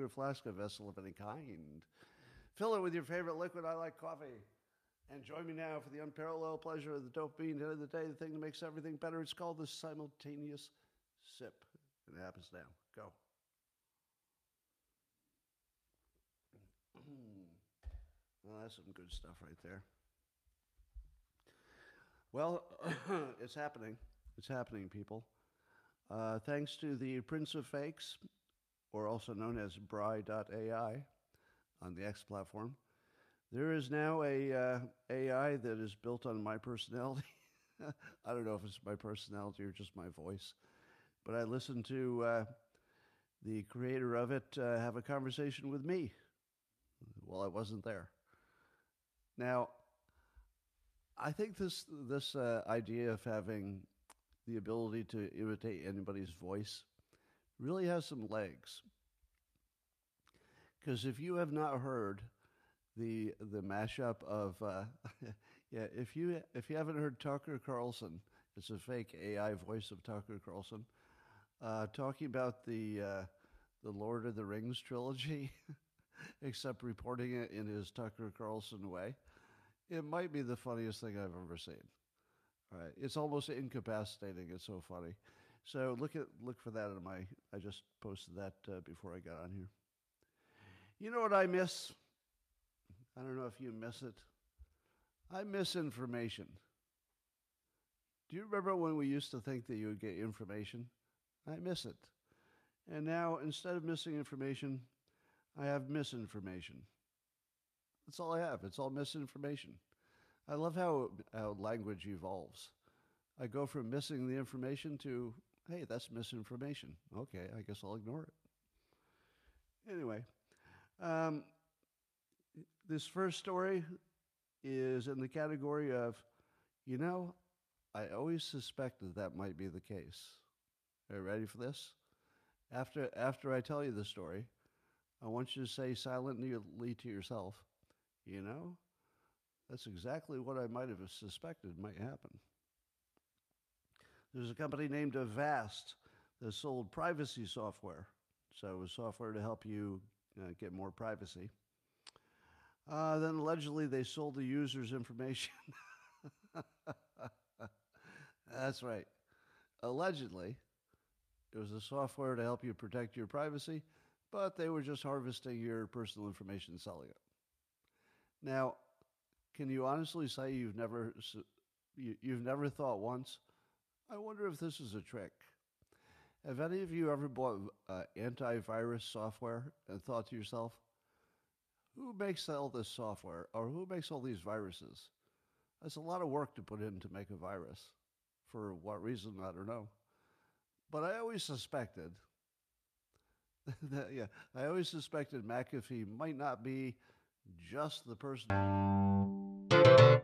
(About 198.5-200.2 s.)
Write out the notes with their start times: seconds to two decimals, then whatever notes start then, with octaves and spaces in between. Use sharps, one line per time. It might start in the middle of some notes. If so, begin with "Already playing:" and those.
Already playing: G2
199.71 D3 F3
199.85 C3 E3
199.98 B2 D3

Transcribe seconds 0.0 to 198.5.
or flask, a vessel of any kind. Fill it with your favorite liquid. I like coffee. And join me now for the unparalleled pleasure of the dopamine hit of the day, the thing that makes everything better. It's called the simultaneous sip. It happens now. Go. well, that's some good stuff right there. Well, it's happening. It's happening, people. Uh, thanks to the Prince of Fakes, or also known as Bry.ai on the X platform, there is now a uh, AI that is built on my personality. I don't know if it's my personality or just my voice, but I listened to uh, the creator of it uh, have a conversation with me while I wasn't there. Now, I think this this uh, idea of having the ability to imitate anybody's voice really has some legs. Because if you have not heard the the mashup of uh, yeah, if you if you haven't heard Tucker Carlson, it's a fake AI voice of Tucker Carlson, uh, talking about the uh, the Lord of the Rings trilogy, except reporting it in his Tucker Carlson way. It might be the funniest thing I've ever seen. Right, it's almost incapacitating. It's so funny. So look at look for that in my. I just posted that uh, before I got on here. You know what I miss? I don't know if you miss it. I miss information. Do you remember when we used to think that you would get information? I miss it. And now, instead of missing information, I have misinformation. That's all I have. It's all misinformation. I love how, how language evolves. I go from missing the information to, hey, that's misinformation. Okay, I guess I'll ignore it. Anyway, um, this first story is in the category of, you know, I always suspected that might be the case. Are you ready for this? After, after I tell you the story, I want you to say silently to yourself, you know, that's exactly what I might have suspected might happen. There's a company named Avast that sold privacy software. So it was software to help you uh, get more privacy. Uh, then allegedly they sold the user's information. That's right. Allegedly, it was a software to help you protect your privacy, but they were just harvesting your personal information and selling it. Now, can you honestly say you've never you've never thought once, I wonder if this is a trick? Have any of you ever bought uh, antivirus software and thought to yourself, who makes all this software or who makes all these viruses? That's a lot of work to put in to make a virus. For what reason, I don't know. But I always suspected that, yeah, I always suspected McAfee might not be just the person